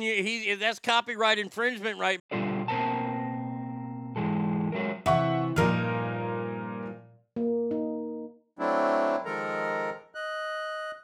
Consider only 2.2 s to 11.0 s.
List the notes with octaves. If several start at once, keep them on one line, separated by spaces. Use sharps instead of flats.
B2 D3 G3 F4 A4 D5
B2 A#3 C4 A#4 A5
G#2 E3 G#3 A4
F#3 G#3 A3 A#4
C3 E3 E5 F#5 C#6
G2 A#2 F3 D#4 A#4 F6
A#3
D#4
F#3 A3 C4 D4 E4
D#3 F3 G#3 A4 A#4 A#5
D#5 F#6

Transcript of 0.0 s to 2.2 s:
you. He that's copyright infringement, right,